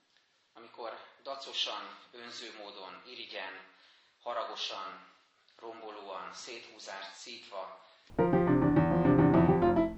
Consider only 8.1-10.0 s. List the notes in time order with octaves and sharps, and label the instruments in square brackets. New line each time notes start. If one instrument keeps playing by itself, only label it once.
[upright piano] F3 A#4
F3 G4
C3 D4
E2 D4
E2
F3
C3 D4
E2 D4
F2 E4
F2 G4
F1 F4
E4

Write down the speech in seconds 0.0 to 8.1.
Amikor dacosan, önző módon, irigyen, haragosan, rombolóan, széthúzást szítva